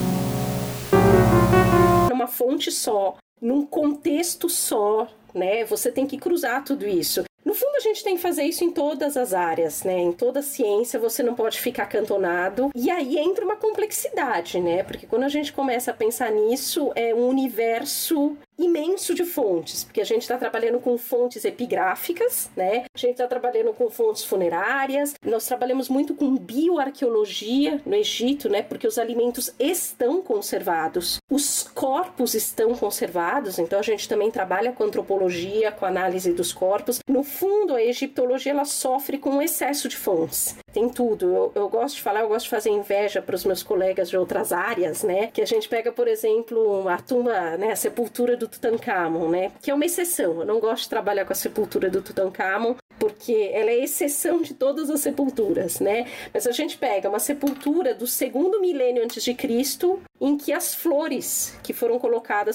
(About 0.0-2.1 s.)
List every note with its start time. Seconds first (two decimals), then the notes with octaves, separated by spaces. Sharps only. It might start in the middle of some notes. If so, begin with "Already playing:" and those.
Already playing: C#2 B2 F#3
0.93 B1 A2 F#3 G4
1.13 F#4
1.32 F4
1.53 F#4
1.72 F4